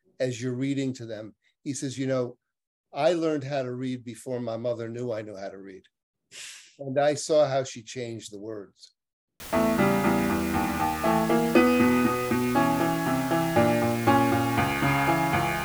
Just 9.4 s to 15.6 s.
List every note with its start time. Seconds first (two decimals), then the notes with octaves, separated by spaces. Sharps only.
9.53 E2 A3
9.78 C#3 G3
10.04 E2 G3
10.29 E2
10.53 D#2
10.79 D#2
11.04 E3 A3
11.29 E3 A#3
11.55 E2 B3
11.80 B2
12.05 B2
12.31 B2
12.55 E3 C#4
12.80 E3
13.06 C3
13.31 E3
13.56 A#2 D4
13.82 A#2
14.07 A#2 C#4
14.31 A#2
14.57 C#2
14.82 C#3
15.08 E3
15.33 C#2